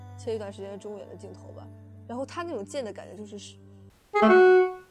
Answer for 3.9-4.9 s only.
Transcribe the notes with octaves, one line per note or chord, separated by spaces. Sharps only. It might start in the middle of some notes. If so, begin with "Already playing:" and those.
G#4
A3
F#4